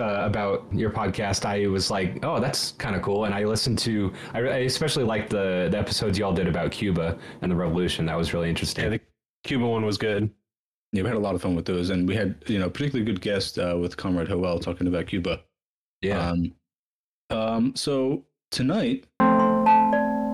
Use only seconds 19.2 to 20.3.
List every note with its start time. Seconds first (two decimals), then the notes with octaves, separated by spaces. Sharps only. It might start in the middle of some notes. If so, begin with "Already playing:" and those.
Already playing: A3 C4
19.40 C6
19.66 A5
19.93 D5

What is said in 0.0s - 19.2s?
uh, about your podcast, I was like, oh, that's kind of cool. And I listened to, I, I especially liked the the episodes y'all did about Cuba and the revolution. That was really interesting. Yeah, the Cuba one was good. Yeah, we had a lot of fun with those. And we had, you know, particularly good guest uh, with Comrade Hoel talking about Cuba. Yeah. Um, um, so tonight,